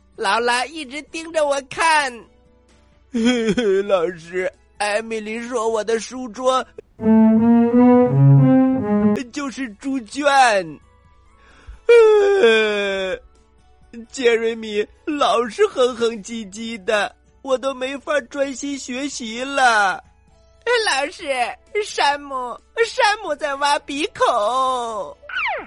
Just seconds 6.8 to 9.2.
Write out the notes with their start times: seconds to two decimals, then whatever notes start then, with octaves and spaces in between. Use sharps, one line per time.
7.03 A3
7.39 A#3
7.77 B3
8.13 C#3
8.44 C4
8.81 G#3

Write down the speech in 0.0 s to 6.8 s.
劳拉一直盯着我看。嘿嘿，老师，艾米丽说我的书桌